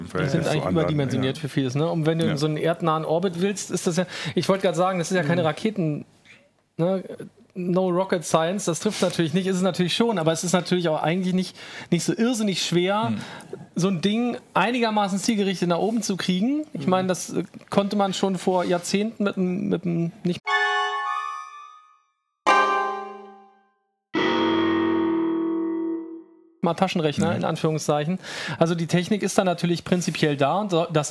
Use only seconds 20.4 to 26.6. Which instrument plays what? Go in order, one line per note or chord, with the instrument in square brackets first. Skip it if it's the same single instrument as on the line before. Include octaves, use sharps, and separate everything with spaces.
[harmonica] G#4 F#5 A5 [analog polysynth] C#6 A6
[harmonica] D6 D#6
[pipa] G#3 G4 G5
[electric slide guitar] E4 F#4 A#4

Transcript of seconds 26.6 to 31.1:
mal Taschenrechner, hm. in Anführungszeichen. Also die Technik ist da natürlich prinzipiell da und das